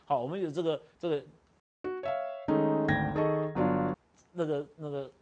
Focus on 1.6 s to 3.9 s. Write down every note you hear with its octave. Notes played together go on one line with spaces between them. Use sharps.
F#4
C#5 E5 F5
D#3 G#3 A3 C#4 D#4
G#1 D2 G5 G#6 A#6
D#3 G#4 A4 D#5 C#6
G1 F#3 D4 F4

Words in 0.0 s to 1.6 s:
好，我们有这个这个